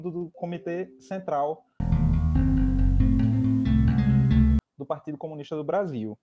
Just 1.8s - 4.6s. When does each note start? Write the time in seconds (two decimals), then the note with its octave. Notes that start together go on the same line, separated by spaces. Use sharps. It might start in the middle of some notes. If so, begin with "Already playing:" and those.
Already playing: E1 C#4
1.92 D#2
2.13 D#2
2.34 F#1 C4
2.56 F#1
2.78 F#1
3.00 A2 C4
3.22 A2
3.33 C4
3.44 A2
3.65 C2 A3
3.87 C2
3.98 G#3
4.09 C3
4.30 C#2 A3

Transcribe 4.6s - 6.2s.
do Partido Comunista do Brasil.